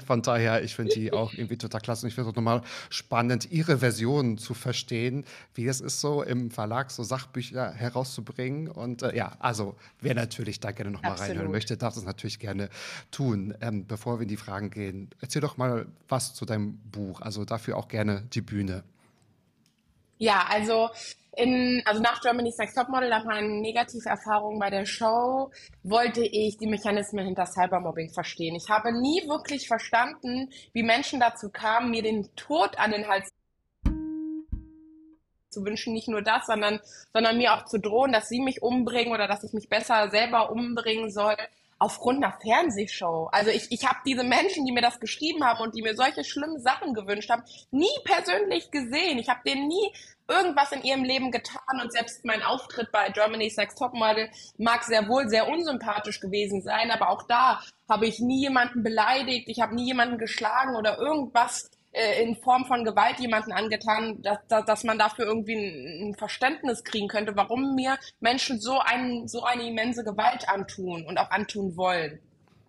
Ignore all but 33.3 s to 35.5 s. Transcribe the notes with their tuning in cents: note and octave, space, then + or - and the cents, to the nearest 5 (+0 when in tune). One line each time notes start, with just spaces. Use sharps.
D#4 +15
D#4 +20